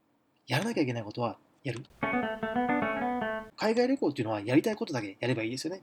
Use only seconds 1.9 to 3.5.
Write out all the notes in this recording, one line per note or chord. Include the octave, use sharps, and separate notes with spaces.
A3 C#4
B3
A3
A3
B3
B3 D4
A3 C#4
C#4
B3
A3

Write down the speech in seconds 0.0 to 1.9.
やらなきゃいけないことはやる。